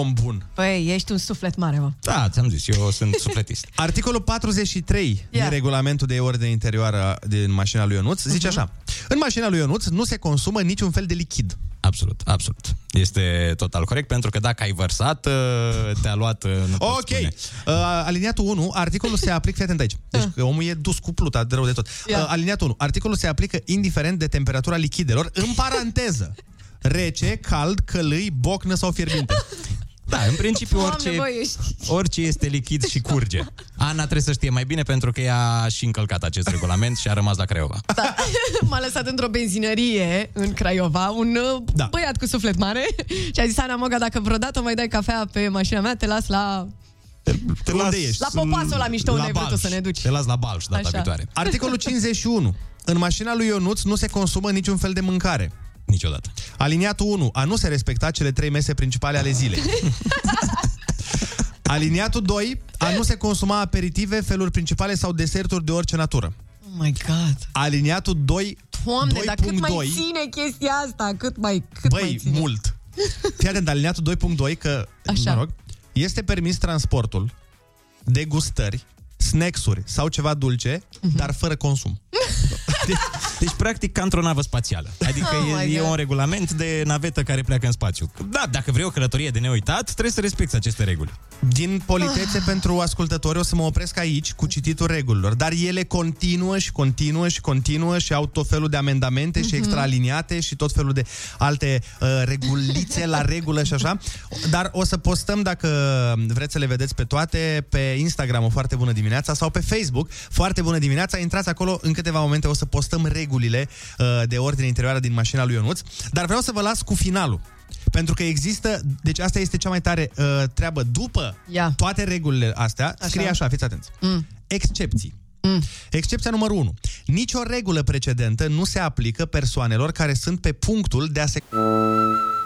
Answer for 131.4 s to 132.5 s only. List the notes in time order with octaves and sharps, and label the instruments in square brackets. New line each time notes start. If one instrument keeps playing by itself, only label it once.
[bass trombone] A2 [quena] E6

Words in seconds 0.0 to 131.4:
om bun. Păi, ești un suflet mare, mă. Da, ți-am zis, eu sunt sufletist. Articolul 43 Ia. din regulamentul de ordine interioară din mașina lui Ionuț zice așa. În mașina lui Ionuț nu se consumă niciun fel de lichid. Absolut, absolut. Este total corect, pentru că dacă ai vărsat, uh, te-a luat... uh, Nu pot Ok. spune. Uh, aliniatul 1, articolul se aplică, fii atent aici. Deci că omul e dus cu pluta de rău de tot. Uh, Ia. aliniatul 1, articolul se aplică indiferent de temperatura lichidelor, în paranteză. Rece, cald, călâi, bocnă sau fierbinte. Da, în principiu Doamne, orice, băi, ești... orice este lichid și curge. Ana trebuie să știe mai bine pentru că ea a și încălcat acest regulament și a rămas la Craiova. Da. M-a lăsat într-o benzinărie în Craiova un uh, Da. băiat cu suflet mare și a zis, Ana Moga, dacă vreodată mai dai cafea pe mașina mea, te las la... Te Unde ești? La popasul la mișto unde ai vrut tu Balș. să ne duci. Te las la Balș data Așa. viitoare. Articolul 51. În mașina lui Ionuț nu se consumă niciun fel de mâncare. Niciodată. Aliniatul 1. A nu se respecta cele trei mese principale ale zilei. Aliniatul 2. A nu se consuma aperitive, feluri principale sau deserturi de orice natură. Oh my God. Aliniatul 2. Doamne, dar cât mai 2.2. ține chestia asta? Cât mai, cât mai Băi, ține? mult. Fii atent, aliniatul 2.2 că, Așa. mă rog, este permis transportul de gustări, snacks-uri sau ceva dulce, Mhm. dar fără consum. Deci, practic, ca într-o navă spațială. Adică Oh oh my e, e God. un regulament de navetă care pleacă în spațiu. Da, dacă vrei o călătorie de neuitat, trebuie să respecti aceste reguli. Din politețe pentru ascultători o să mă opresc aici cu cititul regulilor, dar ele continuă și continuă și continuă și au tot felul de amendamente Mhm. și extraaliniate și tot felul de alte uh, regulițe la regulă și așa. Dar o să postăm, dacă vreți să le vedeți pe toate, pe Instagram o foarte bună dimineața sau pe Facebook, foarte bună dimineața. Intrați acolo, în câteva momente o să postăm regulile uh, de ordine interioară din mașina lui Ionuț, dar vreau să vă las cu finalul. Pentru că există, deci asta este cea mai tare uh, treabă. După Ia. toate regulile astea, așa. scrie așa, fiți atenți. Mm. Excepții. Mm. Excepția numărul 1. Nici o regulă precedentă nu se aplică persoanelor care sunt pe punctul de a se